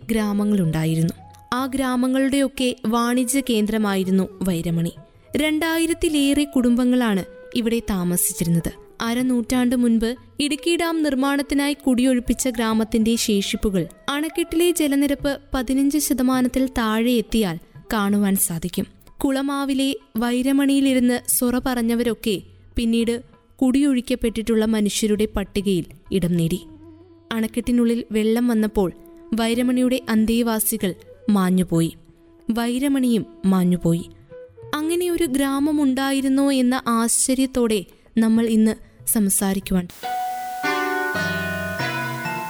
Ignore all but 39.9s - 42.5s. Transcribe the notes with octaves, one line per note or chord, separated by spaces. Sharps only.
B4 F#5
D4 F#4 G4 C6 F#6
F#2 E3 D#5 F#6 A6
C3 A#3 E4 B4 A#6
D#3 F3 F4 A5 A#6 E7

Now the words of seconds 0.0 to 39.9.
ഗ്രാമങ്ങളുണ്ടായിരുന്നു. ആ ഗ്രാമങ്ങളുടെയൊക്കെ വാണിജ്യ കേന്ദ്രമായിരുന്നു വൈരമണി. രണ്ടായിരത്തിലേറെ കുടുംബങ്ങളാണ് ഇവിടെ താമസിച്ചിരുന്നത്. അരനൂറ്റാണ്ട് മുൻപ് ഇടുക്കി ഡാം നിർമ്മാണത്തിനായി കുടിയൊഴിപ്പിച്ച ഗ്രാമത്തിന്റെ ശേഷിപ്പുകൾ അണക്കെട്ടിലെ ജലനിരപ്പ് പതിനഞ്ച് ശതമാനത്തിൽ താഴെ എത്തിയാൽ കാണുവാൻ സാധിക്കും. കുളമാവിലെ വൈരമണിയിലിരുന്ന് സൊറ പറഞ്ഞവരൊക്കെ പിന്നീട് കുടിയൊഴിക്കപ്പെട്ടിട്ടുള്ള മനുഷ്യരുടെ പട്ടികയിൽ ഇടം നേടി. അണക്കെട്ടിനുള്ളിൽ വെള്ളം വന്നപ്പോൾ വൈരമണിയുടെ അന്തേവാസികൾ മാഞ്ഞുപോയി. വൈരമണിയും മാഞ്ഞുപോയി. അങ്ങനെ ഒരു ഗ്രാമമുണ്ടായിരുന്നോ എന്ന ആശ്ചര്യത്തോടെ നമ്മൾ ഇന്ന് സംസാരിക്കുവാൻ